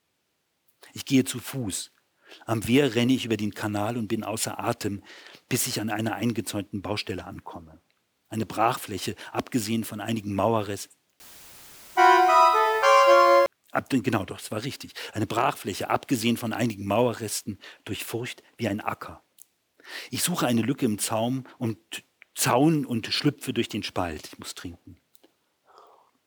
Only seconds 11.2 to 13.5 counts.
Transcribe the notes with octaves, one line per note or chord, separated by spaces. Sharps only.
F4 F#4 F#5 G5 B5
E5 B5 D#6
A4
C#5 G5 C6 D6 F6 G6
F4 C#5 C6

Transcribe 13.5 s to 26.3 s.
ab, genau, doch, das war richtig. Eine Brachfläche, abgesehen von einigen Mauerresten, durchfurcht wie ein Acker. Ich suche eine Lücke im Zaum und Zaun und schlüpfe durch den Spalt. Ich muss trinken.